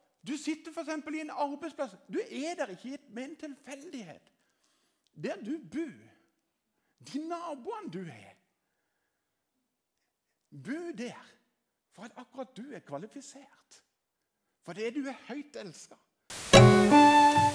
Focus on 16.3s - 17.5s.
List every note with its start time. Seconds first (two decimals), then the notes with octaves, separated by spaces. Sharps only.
16.54 G#3 F#4 C#5 E5 G5
16.92 D4 A5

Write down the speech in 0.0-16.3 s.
Du sitter f.eks. i en arbeidsplass. Du er der ikke med en tilfeldighet. Der du bor, de naboene du har Bo der for at akkurat du er kvalifisert. For det du er høyt elska